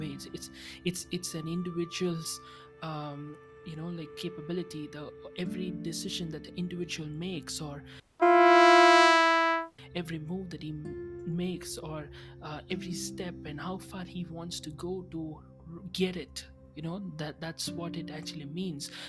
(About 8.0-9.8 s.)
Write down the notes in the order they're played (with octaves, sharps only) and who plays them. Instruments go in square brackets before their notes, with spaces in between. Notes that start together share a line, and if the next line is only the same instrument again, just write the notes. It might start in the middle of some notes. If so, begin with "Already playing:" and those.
[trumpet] E4 [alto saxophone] F4